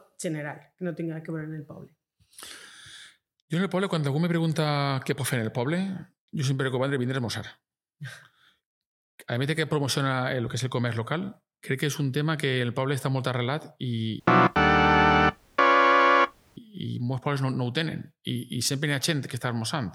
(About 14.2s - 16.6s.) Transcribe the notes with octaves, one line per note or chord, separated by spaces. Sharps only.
B2 F3 F#3 D4 E4
D#2 G3 D4 A4 F#5
C#4 F4 B4 C#5 D5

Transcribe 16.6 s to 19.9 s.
i molts pobles no, no ho tenen. I, I sempre hi ha gent que està almoçant.